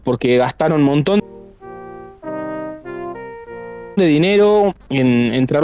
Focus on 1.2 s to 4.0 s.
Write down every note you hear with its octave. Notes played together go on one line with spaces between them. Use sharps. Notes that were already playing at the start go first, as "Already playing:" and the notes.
Already playing: A#2 G3 A#4
A#2 F3 G4
C3 D#3 G3 D#4
C3 G3 F4
A#4
A#2 F3 A#4